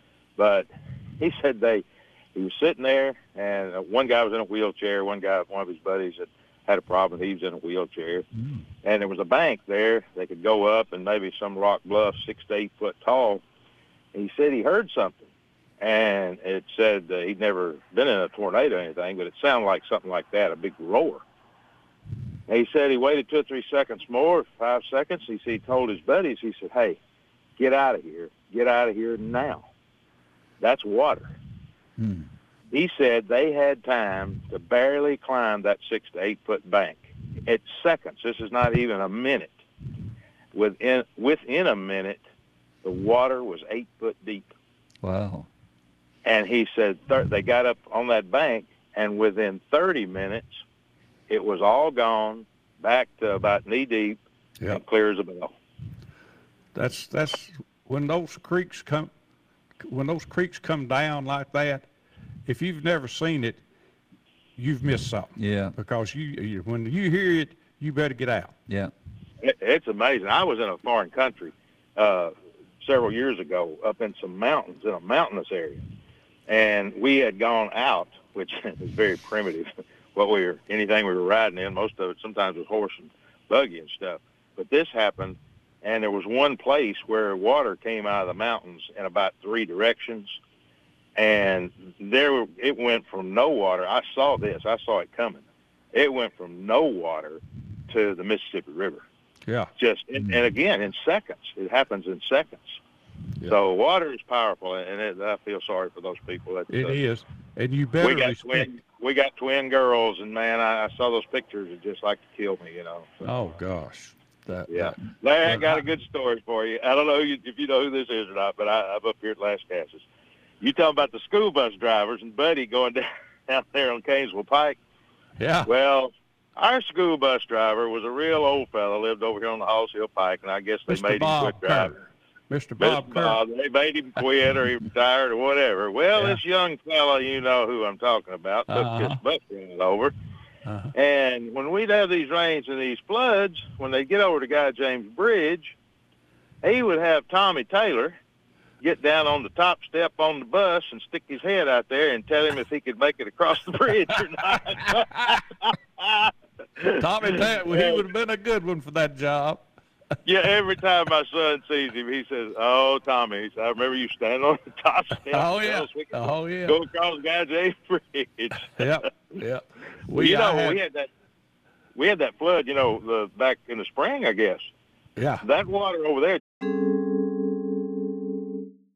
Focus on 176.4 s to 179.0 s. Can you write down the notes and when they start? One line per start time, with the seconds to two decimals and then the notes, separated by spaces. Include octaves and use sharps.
176.61 G3 C4 C#4 G#4 A4